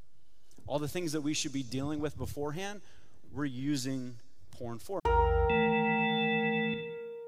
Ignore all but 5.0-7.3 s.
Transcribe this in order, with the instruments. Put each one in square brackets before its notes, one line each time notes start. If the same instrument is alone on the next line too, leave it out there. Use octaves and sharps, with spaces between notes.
[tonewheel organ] A#1 E2 [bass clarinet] D#3 [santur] A#4
[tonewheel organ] E3 A3